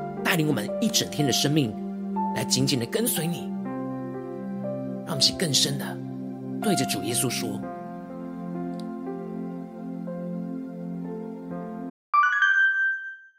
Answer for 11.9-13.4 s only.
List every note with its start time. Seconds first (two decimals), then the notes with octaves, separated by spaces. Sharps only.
12.14 D6
12.23 F#6
12.32 G#6
12.42 G6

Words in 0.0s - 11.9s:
带领我们一整天的生命，来紧紧的跟随你。让我们去更深的对着主耶稣说。